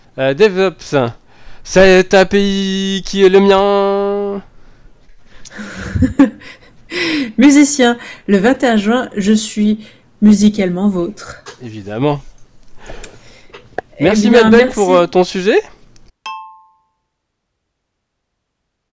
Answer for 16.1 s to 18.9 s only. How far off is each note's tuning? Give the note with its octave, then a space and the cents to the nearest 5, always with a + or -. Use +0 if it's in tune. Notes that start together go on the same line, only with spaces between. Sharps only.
A5 +0 C6 +25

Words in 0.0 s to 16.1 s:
Euh, DevOps. C'est un pays qui est le mien. Musicien, le 21 juin, je suis musicalement vôtre. Évidemment. Eh Merci bien, Madbeck merci. pour euh, ton sujet.